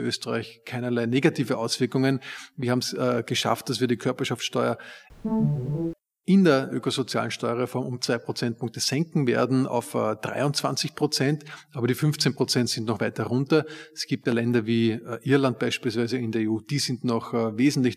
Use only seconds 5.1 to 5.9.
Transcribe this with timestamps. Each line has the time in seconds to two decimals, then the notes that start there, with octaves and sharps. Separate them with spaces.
5.24 A3
5.40 D3
5.54 B2
5.64 D3
5.74 E3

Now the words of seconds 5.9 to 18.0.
in der ökosozialen Steuerreform um zwei Prozentpunkte senken werden auf 23 äh, Prozent, aber die 15 Prozent sind noch weiter runter. Es gibt ja Länder wie äh, Irland beispielsweise in der EU, die sind noch äh, wesentlich